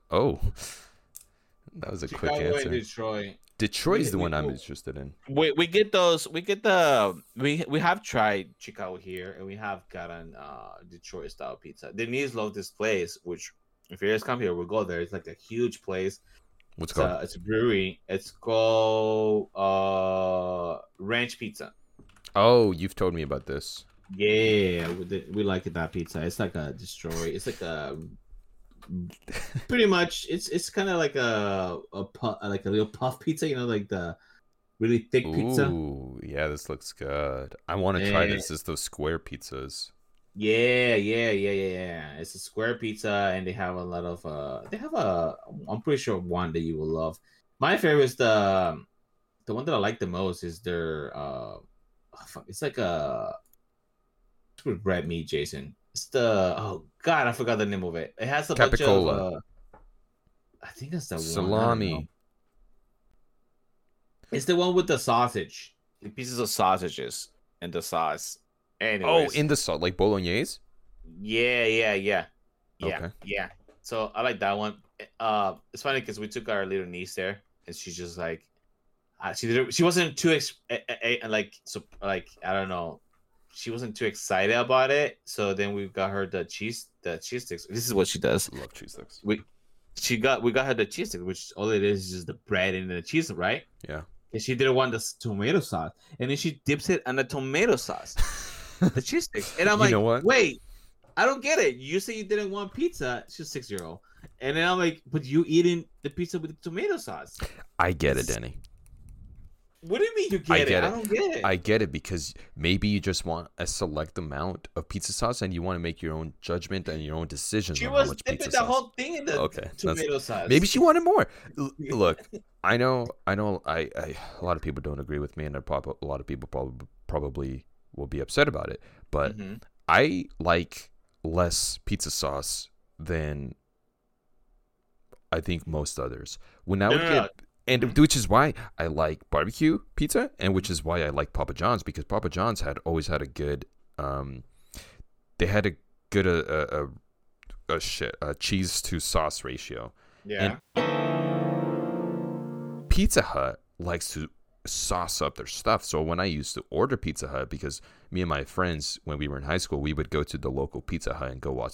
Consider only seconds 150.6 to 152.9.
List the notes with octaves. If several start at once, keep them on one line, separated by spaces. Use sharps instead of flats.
D3 E3 F3 A#3 C#4 D#4 A4 E5